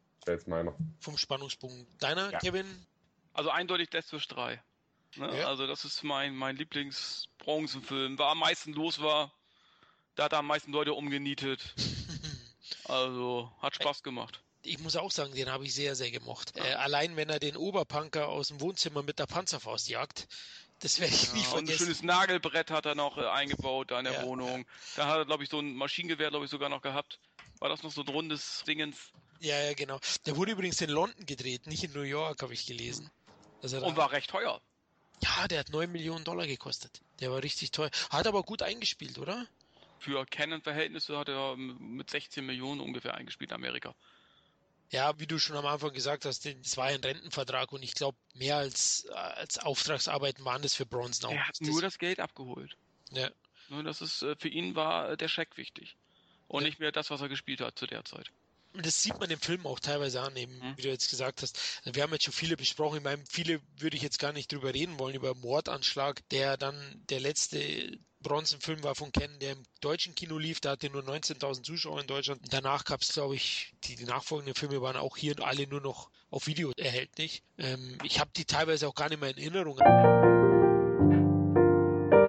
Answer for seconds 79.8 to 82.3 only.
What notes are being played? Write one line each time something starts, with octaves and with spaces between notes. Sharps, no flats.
F5
A#2 F3 D5 G5
A#4 D5
F4 A#4
G4
F4
G4
G2 D3 F3
F4 A#4
G3 A#4 D5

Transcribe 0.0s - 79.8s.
der ist meiner. Vom Spannungspunkt. Deiner, ja. Kevin? Also eindeutig Death Switch 3. Ne? Ja. Also das ist mein, mein Lieblingsbronzenfilm. War am meisten los war. Da hat er am meisten Leute umgenietet. also hat Spaß gemacht. Ich muss auch sagen, den habe ich sehr, sehr gemocht. Äh, allein wenn er den Oberpunker aus dem Wohnzimmer mit der Panzerfaust jagt, das werde ich ja, nie vergessen. Und ein schönes Nagelbrett hat er noch äh, eingebaut da in der ja, Wohnung. Ja. Da hat er, glaube ich, so ein Maschinengewehr, glaube ich, sogar noch gehabt. War das noch so ein rundes Dingens? Ja, ja, genau. Der wurde übrigens in London gedreht, nicht in New York, habe ich gelesen. Also und war recht teuer. Ja, der hat 9 Millionen Dollar gekostet. Der war richtig teuer. Hat aber gut eingespielt, oder? Für Canon-Verhältnisse hat er mit 16 Millionen ungefähr eingespielt in Amerika. Ja, wie du schon am Anfang gesagt hast, es war ein Rentenvertrag und ich glaube, mehr als, als Auftragsarbeiten waren das für Bronson auch. Er hat nur das Geld abgeholt. Ja. Nur das ist, äh, für ihn war der Scheck wichtig. Und ja. nicht mehr das, was er gespielt hat zu der Zeit das sieht man im Film auch teilweise an, eben, mhm. wie du jetzt gesagt hast. Wir haben jetzt schon viele besprochen. Ich meine, viele würde ich jetzt gar nicht drüber reden wollen, über Mordanschlag, der dann der letzte Bronzenfilm war von Ken, der im deutschen Kino lief. Da hatte nur 19.000 Zuschauer in Deutschland. Danach gab es, glaube ich, die, die, nachfolgenden Filme waren auch hier alle nur noch auf Video erhältlich. Ähm, ich habe die teilweise auch gar nicht mehr in Erinnerung.